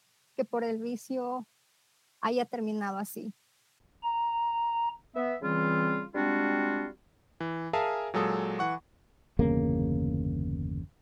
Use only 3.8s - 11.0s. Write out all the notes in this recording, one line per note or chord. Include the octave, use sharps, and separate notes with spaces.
A#5
B3 E5
C#3 E3 G3 C4 F4
G3 G#3 C4 D4 F4 F#4
E3
G#4 A#4 E5 F5 G#5 A5
A#2 F#3 G#3 A4 D#6
E3 F#5 C#6
G1 E2 C#3 A#3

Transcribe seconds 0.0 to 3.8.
que por el vicio haya terminado así.